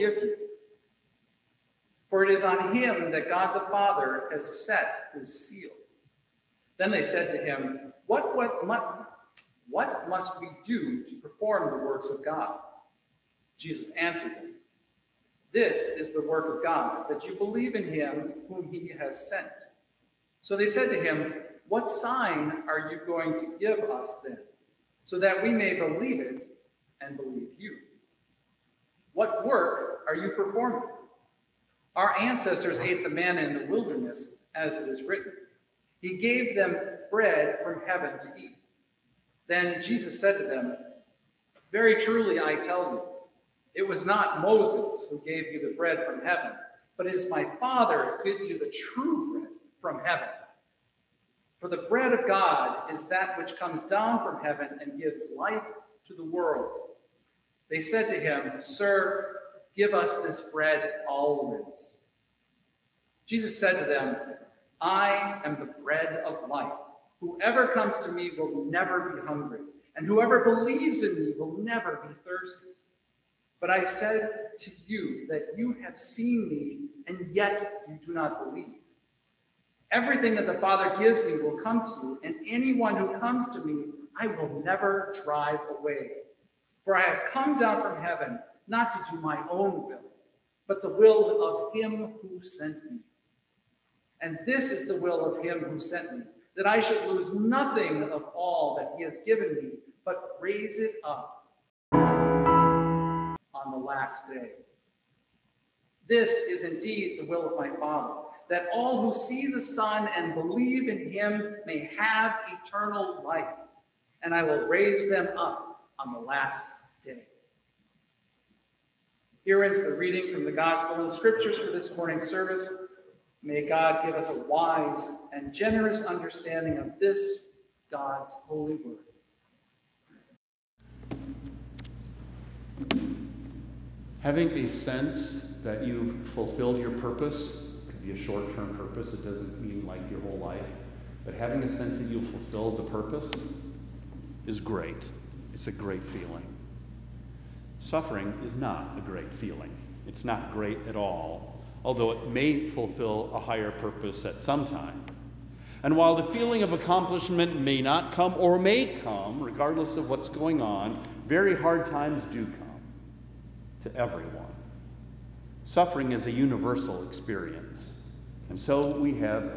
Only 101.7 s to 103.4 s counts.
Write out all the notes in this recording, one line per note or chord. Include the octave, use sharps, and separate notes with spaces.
C#2 C#3 E3 B3 E4
E3 B5 E6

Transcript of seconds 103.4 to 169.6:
on the last day. This is indeed the will of my Father that all who see the Son and believe in him may have eternal life, and I will raise them up on the last day. Here ends the reading from the Gospel and Scriptures for this morning's service. May God give us a wise and generous understanding of this, God's holy word. Having a sense that you've fulfilled your purpose be a short term purpose. It doesn't mean like your whole life. But having a sense that you've fulfilled the purpose is great. It's a great feeling. Suffering is not a great feeling. It's not great at all, although it may fulfill a higher purpose at some time. And while the feeling of accomplishment may not come or may come, regardless of what's going on, very hard times do come. to everyone. Suffering is a universal experience. And so we have a